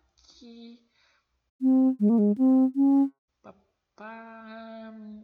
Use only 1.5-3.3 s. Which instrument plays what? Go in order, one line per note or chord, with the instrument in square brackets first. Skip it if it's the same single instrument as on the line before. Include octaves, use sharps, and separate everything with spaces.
[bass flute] C4
G#3
A#3
G#3
C4
C#4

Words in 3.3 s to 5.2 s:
Pá,